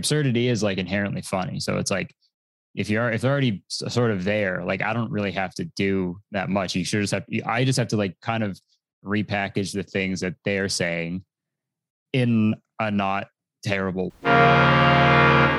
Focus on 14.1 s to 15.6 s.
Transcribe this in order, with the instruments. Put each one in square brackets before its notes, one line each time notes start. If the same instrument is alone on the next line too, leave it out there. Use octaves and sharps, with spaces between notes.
[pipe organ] D#2 C#3 F3 A#3